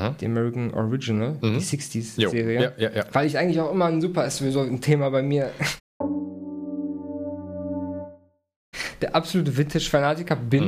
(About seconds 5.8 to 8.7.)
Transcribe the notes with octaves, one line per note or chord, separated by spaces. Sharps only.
F#2 C#4 D4